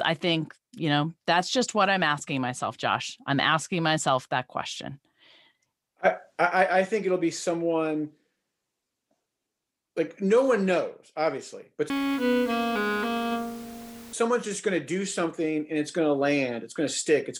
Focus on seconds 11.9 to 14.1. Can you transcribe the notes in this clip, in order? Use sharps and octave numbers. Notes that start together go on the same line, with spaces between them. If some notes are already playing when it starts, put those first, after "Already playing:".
Already playing: C#4
B3
A#3
G#3
A#3